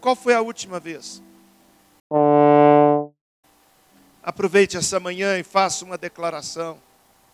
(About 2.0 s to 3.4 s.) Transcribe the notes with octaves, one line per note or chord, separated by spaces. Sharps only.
D3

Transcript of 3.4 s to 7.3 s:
Aproveite essa manhã e faça uma declaração.